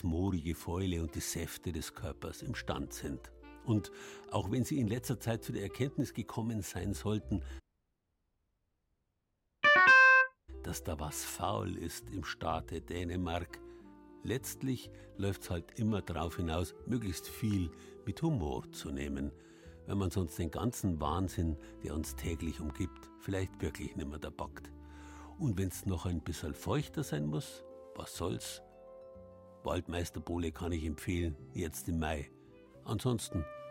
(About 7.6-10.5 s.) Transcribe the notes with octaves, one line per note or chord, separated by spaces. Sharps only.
D5
F#4
C5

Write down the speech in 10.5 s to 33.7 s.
dass da was faul ist im Staate Dänemark, letztlich läuft's halt immer darauf hinaus, möglichst viel mit Humor zu nehmen– wenn man sonst den ganzen Wahnsinn, der uns täglich umgibt, vielleicht wirklich nimmer da packt. Und wenn's noch ein bisschen feuchter sein muss, was soll's? Waldmeisterbowle kann ich empfehlen, jetzt im Mai. Ansonsten